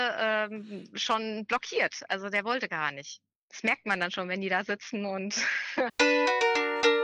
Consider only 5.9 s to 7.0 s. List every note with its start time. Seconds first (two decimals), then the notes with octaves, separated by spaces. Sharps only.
5.99 D4 B4
6.27 F#4
6.41 A#4
6.55 D4
6.83 D4 A#4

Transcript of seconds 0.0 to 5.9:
ähm, schon blockiert. Also der wollte gar nicht. Das merkt man dann schon, wenn die da sitzen und